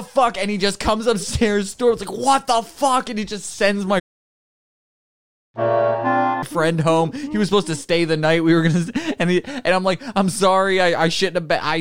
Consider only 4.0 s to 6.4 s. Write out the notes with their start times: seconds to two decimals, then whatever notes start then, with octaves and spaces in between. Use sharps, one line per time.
5.57 A#2 C#3 A3 A#3
6.04 C4 D4 F4